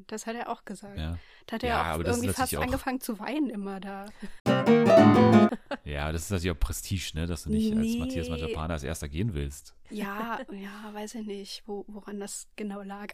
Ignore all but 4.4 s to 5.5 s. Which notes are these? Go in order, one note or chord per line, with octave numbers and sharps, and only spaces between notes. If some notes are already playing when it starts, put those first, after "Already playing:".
C3 G3 C4
D#3 A#3 A#4
G3 G4 G#4 C#5 D#5 E5
A2 D3 G#3 D4 F#4
F2 A2 B3 G4
G#3 A3 C4 F4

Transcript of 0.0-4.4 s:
Das hat er auch gesagt. Ja. Da hat er Ja, auch irgendwie fast auch- angefangen zu weinen immer da.